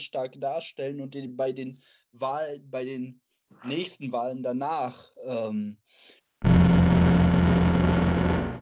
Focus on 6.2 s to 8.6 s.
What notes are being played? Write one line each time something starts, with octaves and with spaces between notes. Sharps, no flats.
E1 C2 F2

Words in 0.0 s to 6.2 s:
stark darstellen und bei den Wahlen, bei den nächsten Wahlen danach ähm,